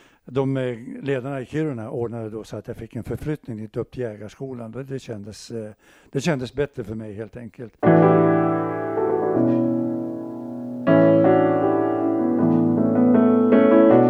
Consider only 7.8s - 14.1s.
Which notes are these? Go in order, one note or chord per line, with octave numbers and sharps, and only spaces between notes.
A2 E3 D4 F#4
E4 G4
F#4 A4
F#4 A4
D4 F#4
B2 C#4 E4
A2 E3 C#4 E4
D4 F#4
E4 G4
C#4 E4
B3
A2 E3 B3 D4
A3 C#4
B3
A3
A3 C#4
C#4 E4
B2 D4 F#4